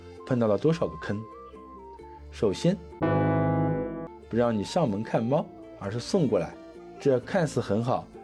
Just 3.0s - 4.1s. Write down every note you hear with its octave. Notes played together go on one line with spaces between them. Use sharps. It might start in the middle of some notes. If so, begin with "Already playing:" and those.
G#1 G#2 E3